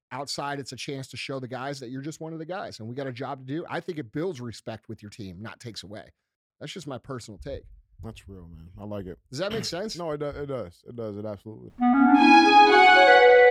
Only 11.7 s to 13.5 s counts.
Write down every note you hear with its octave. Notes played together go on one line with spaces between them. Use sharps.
B3
C#4
D4
E4 G#5
G#4
F#4 F#5
C#5
B4
B4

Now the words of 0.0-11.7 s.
outside it's a chance to show the guys that you're just one of the guys and we got a job to do. I think it builds respect with your team, not takes away. That's just my personal take. That's real, man. I like it. Does that make sense? No, it does. It does. It does. It absolutely